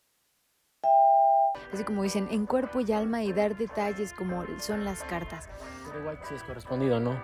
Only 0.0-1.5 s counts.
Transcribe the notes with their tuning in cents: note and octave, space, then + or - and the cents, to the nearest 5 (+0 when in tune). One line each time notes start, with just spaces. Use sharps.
E5 +0 G5 +25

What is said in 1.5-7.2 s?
así como dicen, en cuerpo y alma y dar detalles como son las cartas. Pero igual si es correspondido, ¿no?